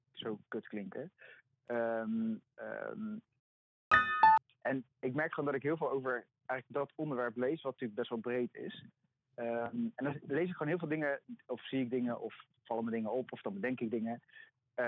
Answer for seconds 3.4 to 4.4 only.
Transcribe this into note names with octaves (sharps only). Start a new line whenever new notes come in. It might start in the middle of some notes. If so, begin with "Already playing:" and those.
D#6 F#6 A6
A5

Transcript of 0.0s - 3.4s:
zo kut klinken. Ehm, ehm,